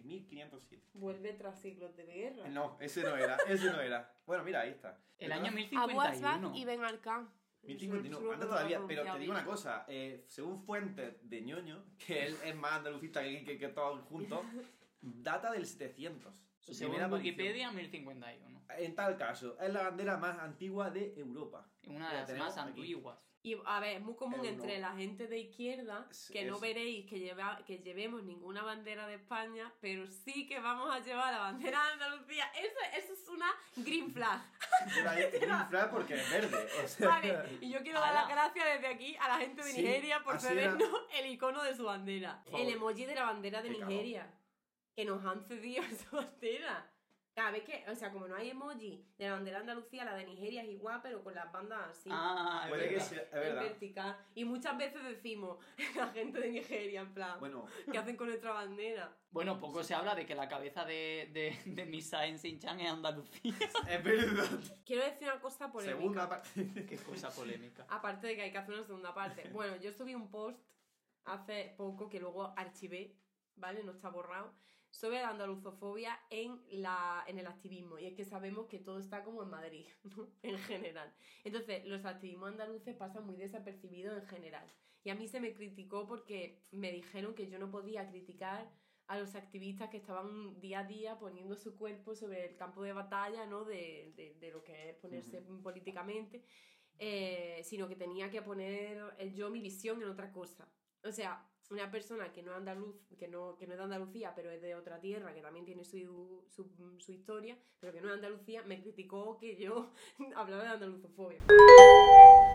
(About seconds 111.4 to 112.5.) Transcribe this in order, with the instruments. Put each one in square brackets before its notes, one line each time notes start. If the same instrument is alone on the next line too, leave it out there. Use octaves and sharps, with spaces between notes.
[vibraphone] G#4
B5
B4
G5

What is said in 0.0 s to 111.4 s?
1507. Vuelve tras siglos de guerra. No, ese no era, ese no era. Bueno, mira, ahí está. El año Abu 1051. Asbak y Ben Alcán. 1051, anda todavía, pero te digo una cosa, eh, según fuentes de ñoño, que él es más andalucista que, que, que todos juntos, data del 700. Su Según primera aparición. Wikipedia, 1051. En tal caso, es la bandera más antigua de Europa. Una de La las más aquí. antiguas. Y a ver, es muy común Es entre uno. la gente de izquierda Es- que no veréis que, lleva, que llevemos ninguna bandera de España, pero sí que vamos a llevar la bandera de Andalucía. Eso, eso es una green flag. Green flag porque es verde. O sea, Vale, y yo quiero dar las gracias desde aquí a la gente de Sí, Nigeria por era. cedernos el icono de su bandera. Por favor. El emoji de la bandera de Qué cabrón. Que nos han cedido esa bandera. Cada vez que, o sea, como no hay emoji de la bandera de Andalucía, la de Nigeria es igual, pero con las bandas así. Ah, es Puede que verdad. sea, es en verdad. vertical. Y muchas veces decimos, la gente de Nigeria, en plan, Bueno, ¿qué hacen con nuestra bandera? Bueno, poco se habla de que la cabeza de, de, de Misa en Sinchan es Andalucía. es verdad. Quiero decir una cosa polémica. Segunda parte. Qué cosa polémica. Aparte de que hay que hacer una segunda parte. Bueno, yo subí un post hace poco que luego archivé, ¿vale? No está borrado. Sobre la andaluzofobia en, la, en el activismo. Y es que sabemos que todo está como en Madrid, ¿no? En general. Entonces, los activismos andaluces pasan muy desapercibidos en general. Y a mí se me criticó porque me dijeron que yo no podía criticar a los activistas que estaban día a día poniendo su cuerpo sobre el campo de batalla, ¿no? De, de, de lo que es ponerse políticamente eh, sino que tenía que poner eh, yo mi visión en otra cosa. O sea, una persona que no es andaluz, que no, que no es de Andalucía, pero es de otra tierra, que también tiene su, su, su historia, pero que no es de Andalucía, me criticó que yo hablaba de andaluzofobia.